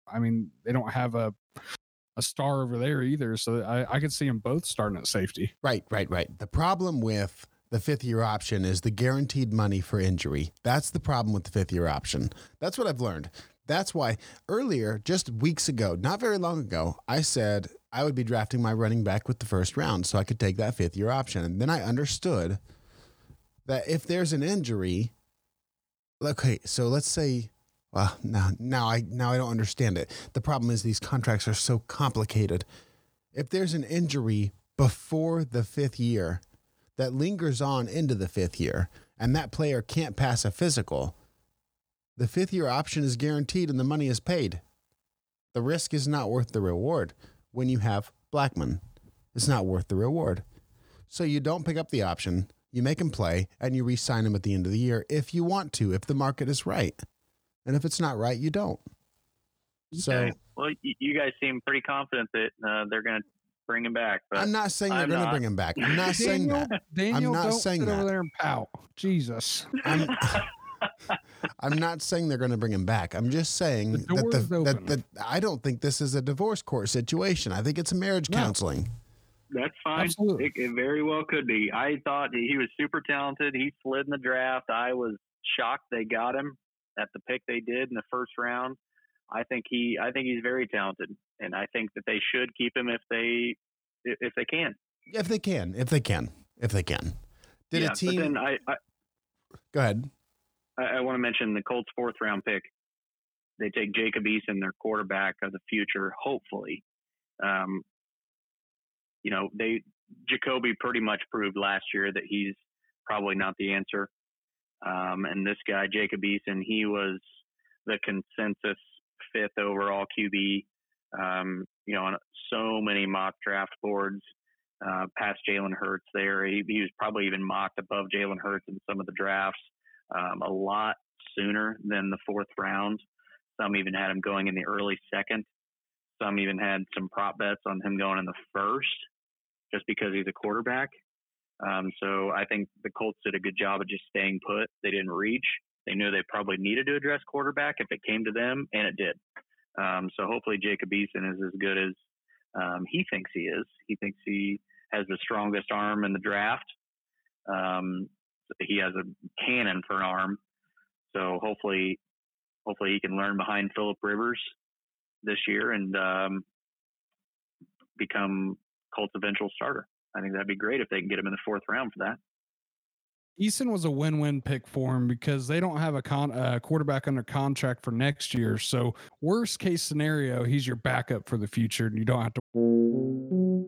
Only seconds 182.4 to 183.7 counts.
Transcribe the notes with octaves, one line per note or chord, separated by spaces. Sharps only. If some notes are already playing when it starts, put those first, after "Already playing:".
A#2
C3
F#3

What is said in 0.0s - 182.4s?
I mean, they don't have a a star over there either. So I, I could see them both starting at safety. Right, right, right. The problem with the fifth year option is the guaranteed money for injury. That's the problem with the fifth year option. That's what I've learned. That's why earlier, just weeks ago, not very long ago, I said I would be drafting my running back with the first round so I could take that fifth year option. And then I understood that if there's an injury, okay, so let's say, well, now, now I now I don't understand it. The problem is these contracts are so complicated. If there's an injury before the fifth year that lingers on into the fifth year, and that player can't pass a physical, the fifth year option is guaranteed and the money is paid. The risk is not worth the reward when you have Blackmon. It's not worth the reward. So you don't pick up the option, you make him play, and you re sign him at the end of the year if you want to, if the market is right. And if it's not right, you don't. So, Okay. well, you guys seem pretty confident that uh, they're going to bring him back. But I'm not saying they're I'm going to bring him back. I'm not saying Daniel, that. Daniel, not don't saying sit over there and pout. Jesus. I'm, I'm not saying they're going to bring him back. I'm just saying The door that, is the, open. that the I don't think this is a divorce court situation. I think it's a marriage No. counseling. That's fine. Absolutely. It, it very well could be. I thought he was super talented. He slid in the draft. I was shocked they got him at the pick they did in the first round. I think he. I think he's very talented, and I think that they should keep him if they if they can. If they can, if they can, if they can. Did yeah, a But team? then I, I, go ahead. I, I want to mention the Colts' fourth round pick. They take Jacob Eason, their quarterback of the future, hopefully. Um, you know, they Jacoby pretty much proved last year that he's probably not the answer. Um, and this guy, Jacob Eason, he was the consensus fifth overall QB. Um, you know, on so many mock draft boards, uh, past Jalen Hurts there. He, he was probably even mocked above Jalen Hurts in some of the drafts um, a lot sooner than the fourth round. Some even had him going in the early second. Some even had some prop bets on him going in the first, just because he's a quarterback. Um, so I think the Colts did a good job of just staying put. They didn't reach. They knew they probably needed to address quarterback if it came to them, and it did. Um, so hopefully Jacob Eason is as good as um, he thinks he is. He thinks he has the strongest arm in the draft. Um, he has a cannon for an arm. So hopefully, hopefully he can learn behind Philip Rivers this year and um, become Colts' eventual starter. I think that'd be great if they can get him in the fourth round for that. Eason was a win-win pick for him because they don't have a con- uh, quarterback under contract for next year. So worst case scenario, he's your backup for the future, and you don't have to